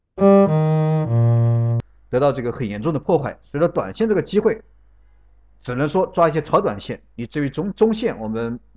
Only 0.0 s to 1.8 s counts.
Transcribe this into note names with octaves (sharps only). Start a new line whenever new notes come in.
G3
D#3
A#2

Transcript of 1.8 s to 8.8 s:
得到这个很严重的破坏。所以说，短线这个机会，只能说抓一些超短线，以至于中中线我们